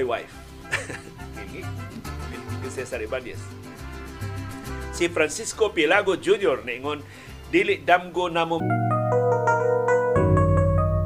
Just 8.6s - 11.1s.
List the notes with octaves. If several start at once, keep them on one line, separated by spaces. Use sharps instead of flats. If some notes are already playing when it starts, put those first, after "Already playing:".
Already playing: A#2 F#3 A#3 D#4 F#5
F5
D#5
B4
A#4
A#4
B4
B4
G#1 F#2 D#3 F#3 C#5
C#5
C#5
D#5